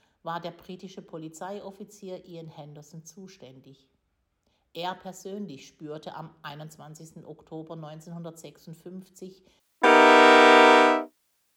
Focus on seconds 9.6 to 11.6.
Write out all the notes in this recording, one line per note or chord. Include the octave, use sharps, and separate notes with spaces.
B3 D#4 G4 A#4 E5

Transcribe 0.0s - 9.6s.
war der britische Polizeioffizier Ian Henderson zuständig. Er persönlich spürte am 21. Oktober 1956